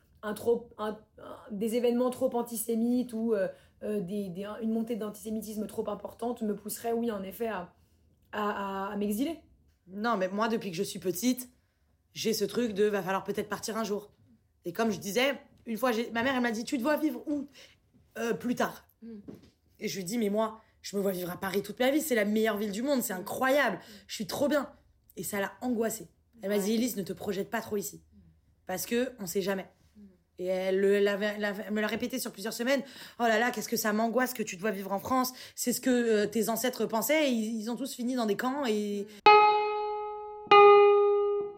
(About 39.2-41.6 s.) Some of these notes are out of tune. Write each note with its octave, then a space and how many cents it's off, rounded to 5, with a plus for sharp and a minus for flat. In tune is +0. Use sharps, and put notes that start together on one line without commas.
G#4 +20
G#4 -30